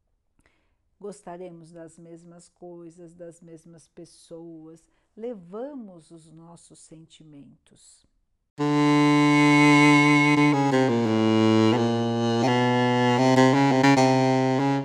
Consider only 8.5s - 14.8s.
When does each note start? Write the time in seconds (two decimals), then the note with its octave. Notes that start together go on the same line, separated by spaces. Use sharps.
8.60 D3
10.36 D3
10.53 C#3
10.72 C3
10.89 A#2
11.07 A2
11.73 B2
11.77 A#2
12.43 C3
12.48 B2
13.18 C3
13.36 C3
13.54 C#3
13.72 C3
13.83 C#3
13.97 C3
14.59 C#3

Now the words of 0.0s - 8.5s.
Gostaremos das mesmas coisas, das mesmas pessoas, levamos os nossos sentimentos,